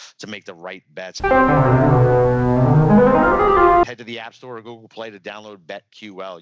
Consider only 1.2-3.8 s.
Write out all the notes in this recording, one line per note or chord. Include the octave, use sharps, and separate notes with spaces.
G4
C4
D3
C3
B2
C3
D3
B2
C3
D3
D#3
G#3
B3
C4
D#4
F4
G4
G#4
G4
F4